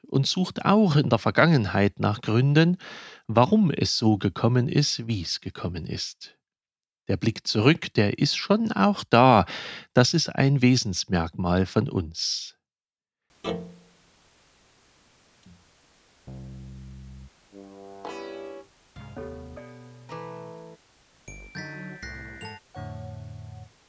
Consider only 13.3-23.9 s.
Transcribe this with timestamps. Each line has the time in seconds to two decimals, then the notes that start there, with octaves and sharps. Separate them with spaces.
13.45 D#3 F3 A3 E4 G4
16.27 C2
17.52 G2
18.05 E3 F3 B3 C#4 E4 G4
18.96 C2 G#2 G#3 F5
19.16 F1 D#2 A3 B3 G4 A4 C#5
19.56 B2 D5 D#6
20.09 E3 A3 B4 A#5 D6
21.28 G1 D7
21.55 D3 F#3 D#4 G6 A6 B6
22.02 C2 A2 F#6 A#6 C7
22.41 G#2 A4 F#5 A5 F7
22.74 F2 A2 D3 C#5 F#5